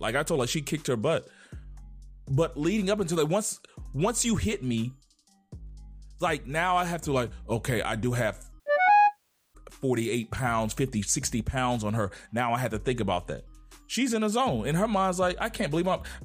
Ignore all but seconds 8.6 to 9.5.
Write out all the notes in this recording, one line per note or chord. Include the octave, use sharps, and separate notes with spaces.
D5
F#5
G#5